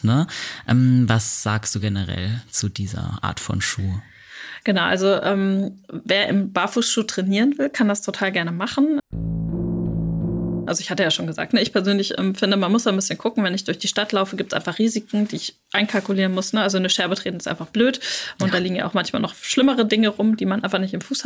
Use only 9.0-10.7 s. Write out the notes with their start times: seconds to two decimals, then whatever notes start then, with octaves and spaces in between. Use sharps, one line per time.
9.13 A1
9.49 A2 F3
9.86 A1
10.21 A2 F3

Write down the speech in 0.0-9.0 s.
Ne? Ähm, was sagst du generell zu dieser Art von Schuh? Genau, also ähm, wer im Barfußschuh trainieren will, kann das total gerne machen.